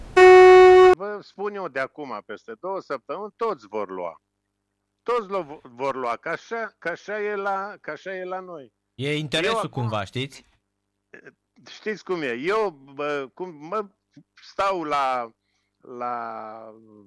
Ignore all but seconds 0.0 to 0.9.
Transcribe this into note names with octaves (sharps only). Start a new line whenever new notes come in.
F#4